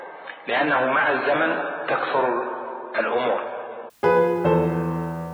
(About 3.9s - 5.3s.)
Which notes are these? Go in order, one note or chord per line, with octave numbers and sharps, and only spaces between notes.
F3 G#4 B4
E2 A4 C5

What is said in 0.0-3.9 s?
لأنه مع الزمن تكثر الأمور.